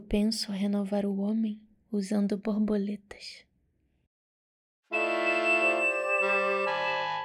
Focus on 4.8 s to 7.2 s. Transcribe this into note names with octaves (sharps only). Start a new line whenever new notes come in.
A3 E4 F4 D5 D#5 E7
G4 C5 D5
G3
G#5 A5 B5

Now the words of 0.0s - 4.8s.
penso renovar o homem usando borboletas.